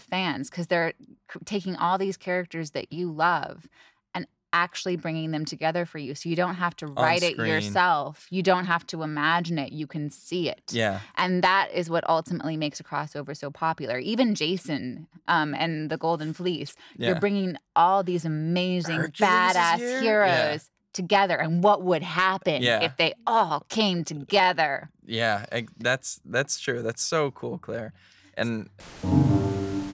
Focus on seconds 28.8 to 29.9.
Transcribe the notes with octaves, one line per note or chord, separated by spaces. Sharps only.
F#2
C#3
A#2
G2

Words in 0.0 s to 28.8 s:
fans because they're taking all these characters that you love actually bringing them together for you. So you don't have to write it yourself. You don't have to imagine it. You can see it. Yeah. And that is what ultimately makes a crossover so popular. Even Jason um, and the Golden Fleece, Yeah. you're bringing all these amazing, Hercules badass here? heroes together. And what would happen Yeah. if they all came together? Yeah, that's that's true. That's so cool, Claire. And